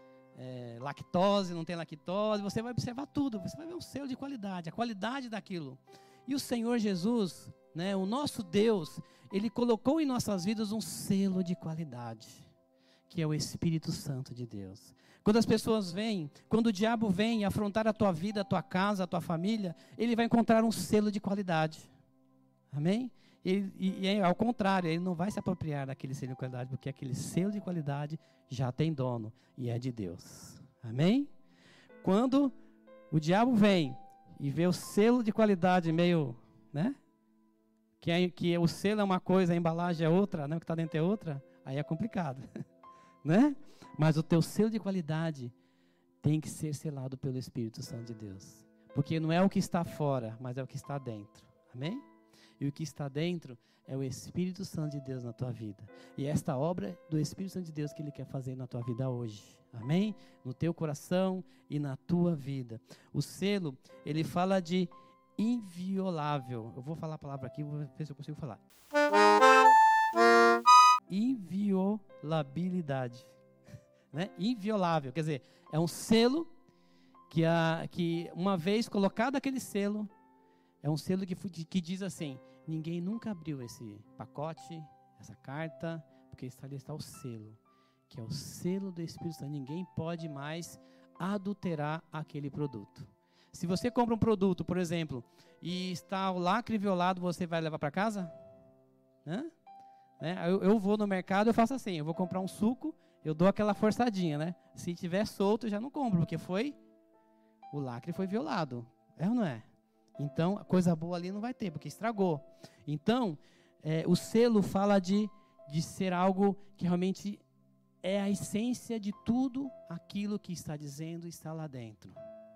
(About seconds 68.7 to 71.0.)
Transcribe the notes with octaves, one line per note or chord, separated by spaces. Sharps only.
D4
G#3 D#4
C4 A4 C5
A5
A#3 F4
B5 D#6